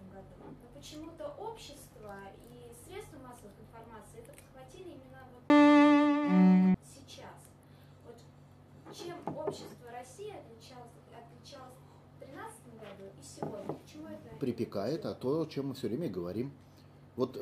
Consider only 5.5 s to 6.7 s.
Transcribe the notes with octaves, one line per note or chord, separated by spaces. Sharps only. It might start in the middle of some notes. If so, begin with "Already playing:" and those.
Already playing: D4
F#3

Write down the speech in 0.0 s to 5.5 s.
году, но почему-то общество и средства массовой информации это подхватили именно вот